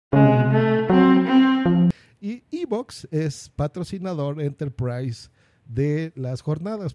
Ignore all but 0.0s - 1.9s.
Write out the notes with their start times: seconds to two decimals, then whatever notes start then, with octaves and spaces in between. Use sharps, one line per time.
0.13 C#3 G#3
0.24 C3
0.35 B2
0.46 C3
0.52 A3
0.90 F#3 C4
1.27 C4
1.66 F3